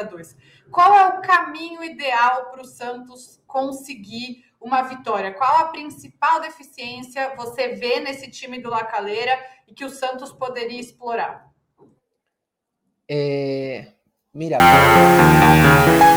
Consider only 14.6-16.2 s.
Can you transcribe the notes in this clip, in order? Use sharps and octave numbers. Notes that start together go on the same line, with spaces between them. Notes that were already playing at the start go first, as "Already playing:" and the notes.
Already playing: F2 G5
C#3
F3
D#2
D#2
C#3
E3
G#5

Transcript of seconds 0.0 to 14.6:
a 2. Qual é o caminho ideal para o Santos conseguir uma vitória? Qual a principal deficiência você vê nesse time do La Calera e que o Santos poderia explorar? É, mira,